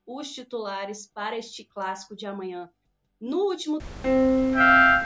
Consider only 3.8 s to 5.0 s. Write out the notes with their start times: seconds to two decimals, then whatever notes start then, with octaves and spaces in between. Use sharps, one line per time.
4.04 C4
4.56 E5 F5 G5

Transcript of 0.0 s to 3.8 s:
os titulares para este clássico de amanhã. No último